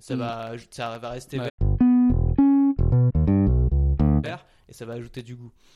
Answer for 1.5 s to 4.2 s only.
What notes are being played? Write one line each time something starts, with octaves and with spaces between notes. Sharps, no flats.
G1
B3
E1
C#4
E1
B2
D#2
G2
B1
C#2
D2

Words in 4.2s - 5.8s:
vert et ça va ajouter du goût.